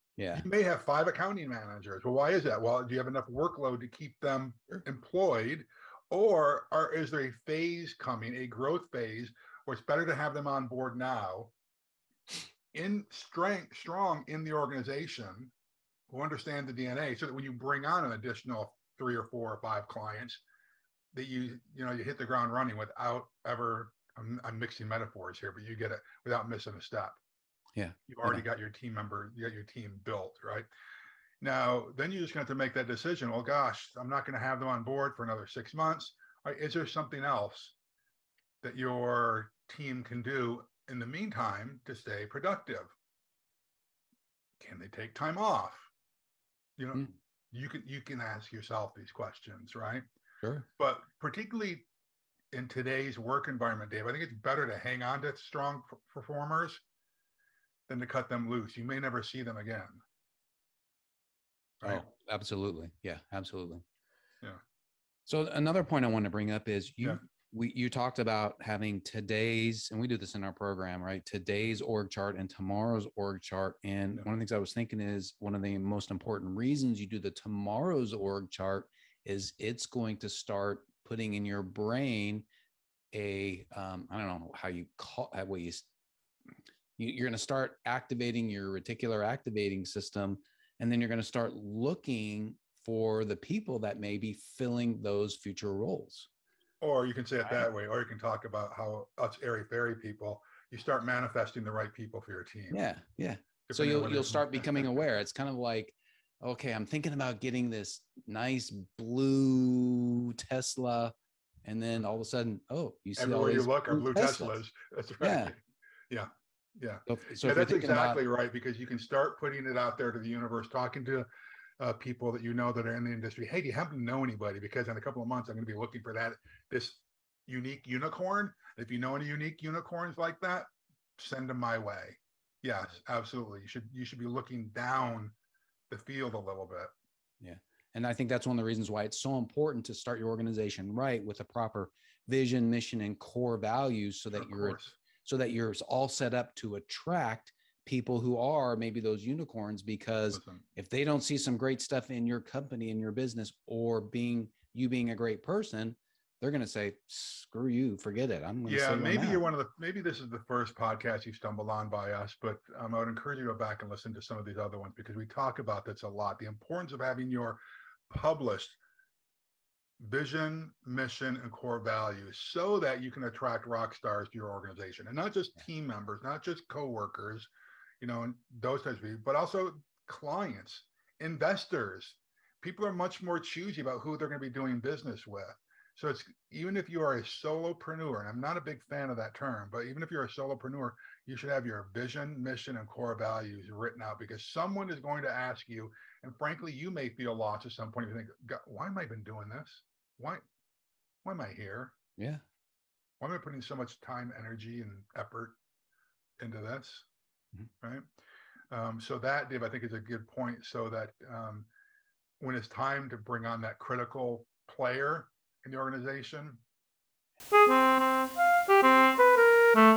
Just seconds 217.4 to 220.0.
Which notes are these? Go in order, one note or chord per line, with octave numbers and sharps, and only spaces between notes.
G#4
C4
C4
F5
G4
C4
B4
A#4
A3